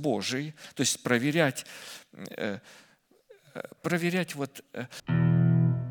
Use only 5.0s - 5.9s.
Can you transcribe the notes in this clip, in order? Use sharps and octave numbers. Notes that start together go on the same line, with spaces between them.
E2 B2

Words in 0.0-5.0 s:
Божий, то есть проверять э, проверять вот, э,